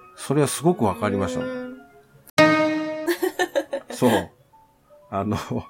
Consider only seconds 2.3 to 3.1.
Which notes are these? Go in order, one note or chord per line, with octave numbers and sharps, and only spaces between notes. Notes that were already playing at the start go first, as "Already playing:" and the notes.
D#4